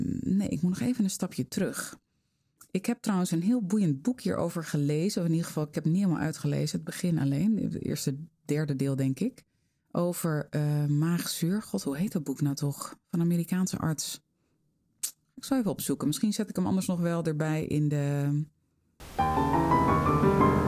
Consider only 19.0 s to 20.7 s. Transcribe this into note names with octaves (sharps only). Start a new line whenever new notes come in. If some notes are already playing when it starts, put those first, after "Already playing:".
D#2 G5
C#3 A5
E3 A#5
F1 B5
D#2 C#6
D3 D6
G3
E1 C6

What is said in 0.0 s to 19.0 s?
nee, ik moet nog even een stapje terug. Ik heb trouwens een heel boeiend boek hierover gelezen. Of in ieder geval, ik heb het niet helemaal uitgelezen. Het begin alleen. Het eerste, derde deel, denk ik. Over uh, maagzuur. God, hoe heet dat boek nou toch? Van een Amerikaanse arts. Ik zal even opzoeken. Misschien zet ik hem anders nog wel erbij in de.